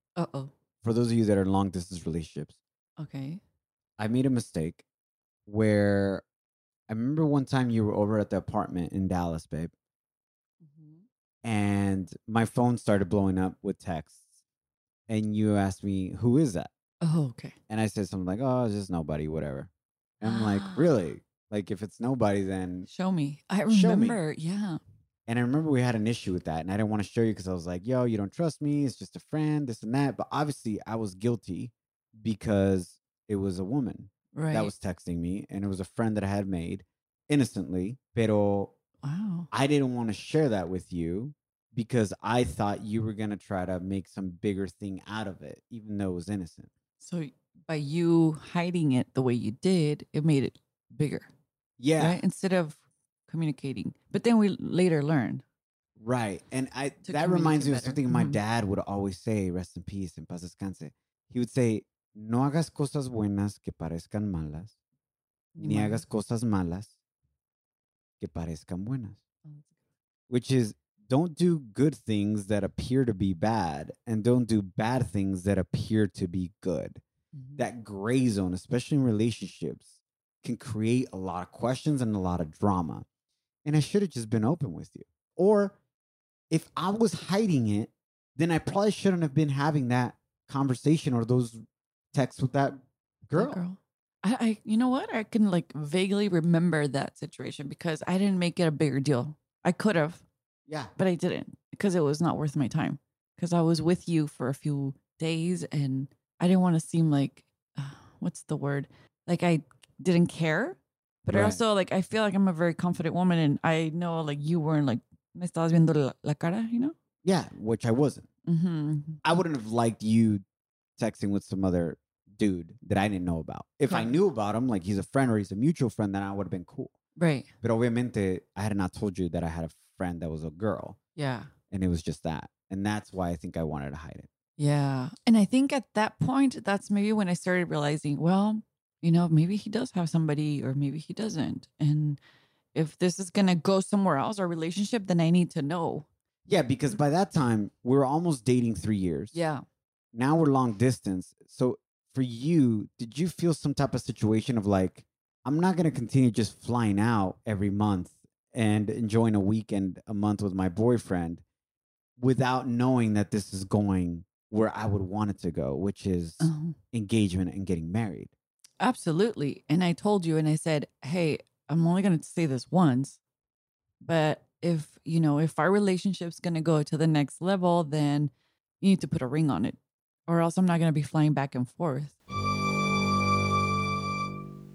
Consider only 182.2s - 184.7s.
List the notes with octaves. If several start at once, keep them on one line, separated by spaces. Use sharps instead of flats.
G1 D6